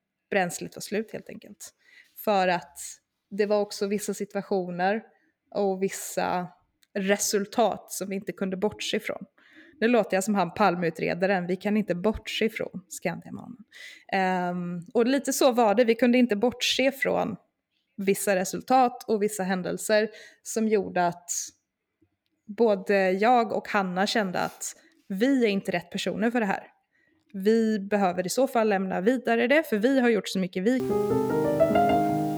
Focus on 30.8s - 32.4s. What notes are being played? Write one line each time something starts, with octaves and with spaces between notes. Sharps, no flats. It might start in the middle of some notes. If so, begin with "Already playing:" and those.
Already playing: C3 G4
G#3 G#4
C3 A4
D#3 A#4
D5
D#3
E5
G#3 F5
D#3 F5
D#3